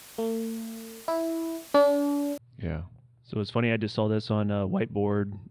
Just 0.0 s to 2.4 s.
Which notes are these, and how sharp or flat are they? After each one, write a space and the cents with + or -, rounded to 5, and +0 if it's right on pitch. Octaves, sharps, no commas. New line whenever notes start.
A3 +45
E4 -5
D4 -40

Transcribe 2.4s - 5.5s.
Yeah. so it's funny. I just saw this on uh, Whiteboard.